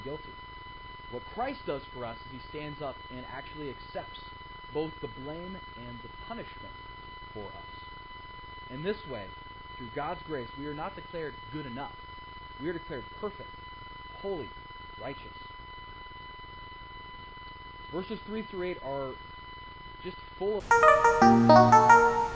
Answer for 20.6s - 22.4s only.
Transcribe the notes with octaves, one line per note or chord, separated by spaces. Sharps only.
A#4
D#5
D5
A#4
A#2 G4
D#4
F#4
A4
A#4